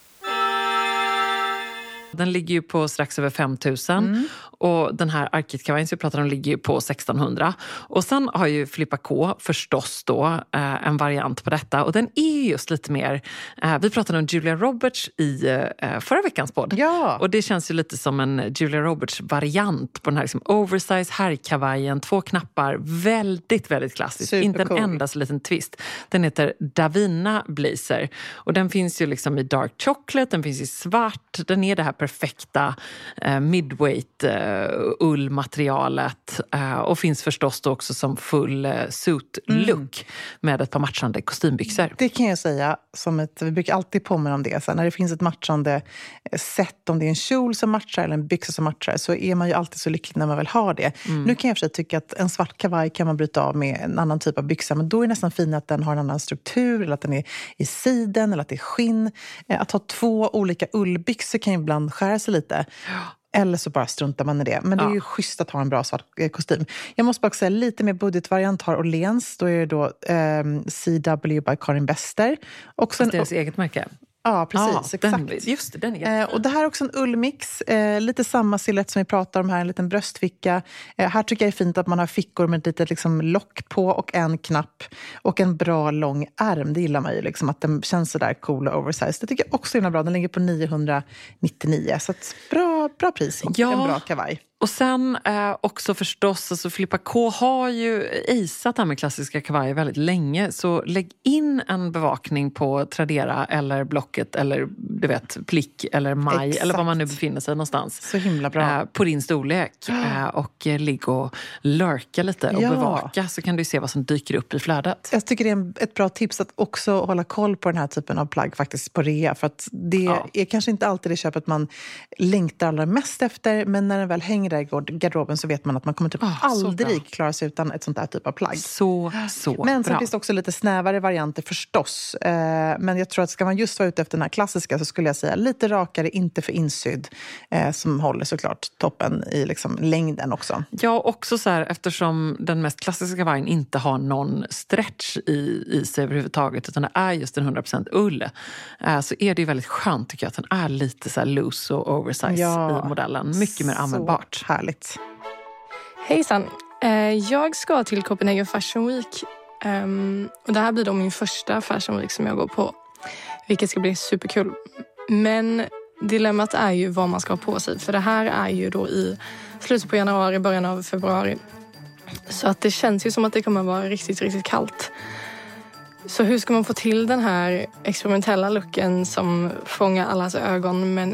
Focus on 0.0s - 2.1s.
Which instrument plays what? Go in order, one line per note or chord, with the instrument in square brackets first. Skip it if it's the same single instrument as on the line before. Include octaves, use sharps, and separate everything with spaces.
[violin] A#3 A6 [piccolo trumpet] G4 [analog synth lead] E6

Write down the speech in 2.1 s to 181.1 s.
Den ligger ju på strax över 5 000 Mm. och den här Arkit-kavajen som vi pratar om ligger ju på 1600. Och sen har ju Filippa K förstås då eh, en variant på detta och den är just lite mer, eh, vi pratade om Julia Roberts i eh, förra veckans podd. Ja. Och det känns ju lite som en Julia Roberts-variant på den här liksom oversize kavajkavajen, två knappar, väldigt, väldigt klassiskt. Inte en Supercool. endaste liten twist. Den heter Davina Blazer och den finns ju liksom i dark chocolate, den finns i svart. Den är det här perfekta eh, midweight eh, ullmaterialet eh, och finns förstås då också som full eh, suit look med ett par matchande kostymbyxor. Det kan jag säga, som ett, vi brukar alltid påminna om det. Så när det finns ett matchande eh, set, om det är en kjol som matchar eller en byxa som matchar, så är man ju alltid så lycklig när man väl har det. Nu kan jag för sig tycka att en svart kavaj kan man bryta av med en annan typ av byxa, men då är det nästan fint att den har en annan struktur, eller att den är i siden, eller att det är skinn. Eh, Att ha två olika ullbyxor kan ju ibland skära sig lite. Eller så bara struntar man i det. Men det är Ja. ju schysst att ha en bra svart eh, kostym. Jag måste bara säga, lite mer budgetvariant har Åhléns. Då är det då ehm, CW by Karin Wester. Också en, Deras eget märke. Ja, precis. Ja, exakt. den, just det, den är Eh, och det här är också en ullmix. Eh, lite samma silhuett som vi pratar om här, en liten bröstficka. Eh, här tycker jag det är fint att man har fickor med ett litet liksom, lock på och en knapp. Och en bra lång ärm, det gillar man ju. Liksom, att den känns sådär cool och oversized. Det tycker jag också är himla bra. Den ligger på 999. Så bra, bra pris och Ja. en bra kavaj. Och sen eh, också förstås, alltså Filippa K har ju isat det här med klassiska kavajer väldigt länge. Så lägg in en bevakning på Tradera eller Blocket eller du vet Plick eller Maj eller var man nu befinner sig någonstans. Så himla bra. Eh, på din storlek. Eh, och eh, ligg och lurka lite och Ja. bevaka så kan du se vad som dyker upp i flödet. Jag tycker det är en, ett bra tips att också hålla koll på den här typen av plagg faktiskt på rea. För att det Ja. är kanske inte alltid det köpet man längtar allra mest efter. Men när den väl hänger där i gard- garderoben så vet man att man kommer typ så aldrig klara sig utan ett sånt där typ av plagg. Så, så Men sen bra. finns det också lite snävare varianter förstås. Eh, men jag tror att ska man just vara ute efter den här klassiska så skulle jag säga lite rakare, inte för insydd. Eh, som håller såklart toppen i liksom längden också. Ja, också så här, eftersom den mest klassiska kavajen inte har någon stretch i, i sig överhuvudtaget utan det är just en 100% ull eh, så är det ju väldigt skönt tycker jag att den är lite så loose och oversize i modellen. Mycket mer användbart. Härligt. Hejsan! Eh, jag ska till Copenhagen Fashion Week. Ehm, och det här blir då min första Fashion Week som jag går på. Vilket ska bli superkul. Men dilemmat är ju vad man ska ha på sig. För det här är ju då i slutet på januari, början av februari. Så att det känns ju som att det kommer vara riktigt, riktigt kallt. Så hur ska man få till den här experimentella looken som fångar allas ögon men